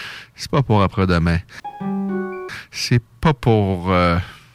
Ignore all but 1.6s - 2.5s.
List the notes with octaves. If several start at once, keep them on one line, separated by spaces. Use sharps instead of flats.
G#5
G3
F#4
D7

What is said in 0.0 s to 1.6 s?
C'est pas pour après-demain.